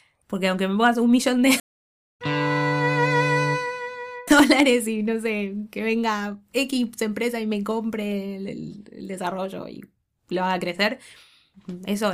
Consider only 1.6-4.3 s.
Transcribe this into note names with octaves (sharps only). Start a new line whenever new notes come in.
D3 B4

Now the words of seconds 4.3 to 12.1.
dólares y no sé, que venga X empresa y me compre el desarrollo y lo haga crecer, eso,